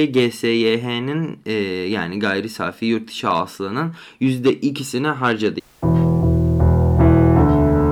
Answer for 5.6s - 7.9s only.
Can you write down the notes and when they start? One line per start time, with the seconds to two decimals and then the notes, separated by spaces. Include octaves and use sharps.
5.82 E1 E2 E3
6.21 E1 E2 E3
6.59 E1 E2 E3
6.98 E1 E2 E3
7.36 D2 D3 A3